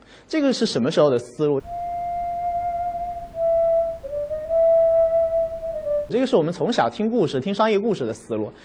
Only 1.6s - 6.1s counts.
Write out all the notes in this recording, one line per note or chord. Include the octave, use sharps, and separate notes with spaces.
F5
E5
C#5
D5
D#5
E5
E5
D#5
D5